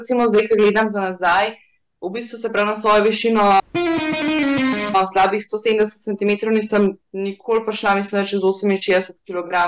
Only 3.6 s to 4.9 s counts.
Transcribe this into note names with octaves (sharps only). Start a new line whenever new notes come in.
F4
E4
D#4
D#4
D4
D#4
D4
C#4
C4
G#3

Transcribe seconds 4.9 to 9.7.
slabih 170 cm nisem nikoli prišla, mislim, da čez 68 kg,